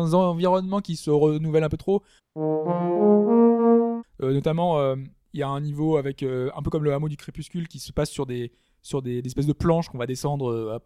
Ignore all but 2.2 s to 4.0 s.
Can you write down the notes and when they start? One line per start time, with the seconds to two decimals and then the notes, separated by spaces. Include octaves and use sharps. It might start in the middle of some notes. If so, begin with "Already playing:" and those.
2.36 D#3
2.66 F3
2.96 G#3
3.27 A#3
3.57 A#3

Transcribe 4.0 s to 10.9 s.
Euh, notamment euh, il y a un niveau avec euh, un peu comme le hameau du crépuscule qui se passe sur des sur des, des espèces de planches qu'on va descendre euh, hop